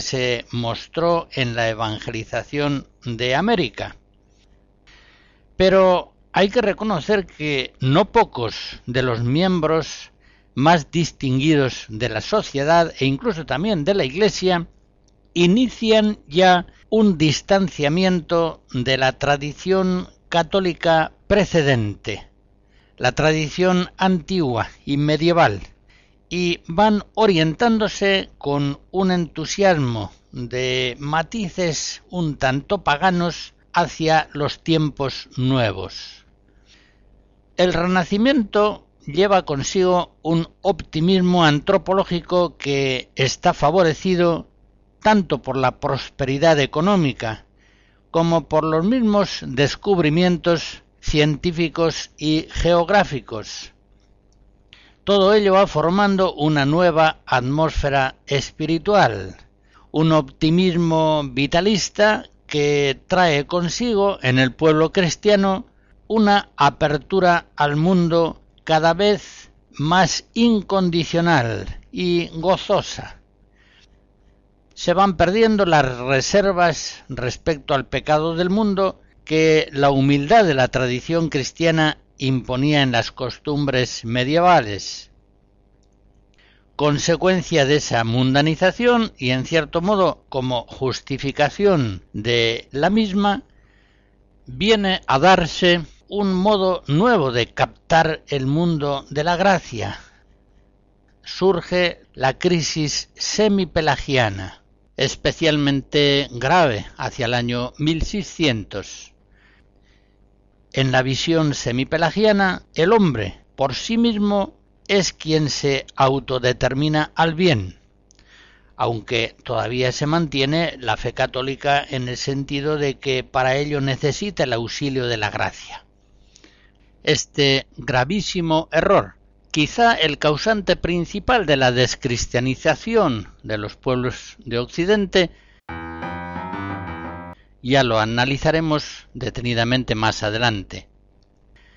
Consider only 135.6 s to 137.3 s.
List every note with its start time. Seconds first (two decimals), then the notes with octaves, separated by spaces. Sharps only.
135.69 E2
136.02 F2
136.36 F#2
136.53 G2
136.70 F2
136.87 E2
137.05 F2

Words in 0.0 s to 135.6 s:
se mostró en la evangelización de América. Pero hay que reconocer que no pocos de los miembros más distinguidos de la sociedad e incluso también de la Iglesia inician ya un distanciamiento de la tradición católica precedente, la tradición antigua y medieval, y van orientándose con un entusiasmo de matices un tanto paganos hacia los tiempos nuevos. El Renacimiento lleva consigo un optimismo antropológico que está favorecido tanto por la prosperidad económica como por los mismos descubrimientos científicos y geográficos. Todo ello va formando una nueva atmósfera espiritual, un optimismo vitalista que trae consigo en el pueblo cristiano una apertura al mundo cada vez más incondicional y gozosa se van perdiendo las reservas respecto al pecado del mundo que la humildad de la tradición cristiana imponía en las costumbres medievales. Consecuencia de esa mundanización y en cierto modo como justificación de la misma, viene a darse un modo nuevo de captar el mundo de la gracia. Surge la crisis semipelagiana especialmente grave hacia el año 1600. En la visión semipelagiana, el hombre por sí mismo es quien se autodetermina al bien, aunque todavía se mantiene la fe católica en el sentido de que para ello necesita el auxilio de la gracia. Este gravísimo error quizá el causante principal de la descristianización de los pueblos de Occidente,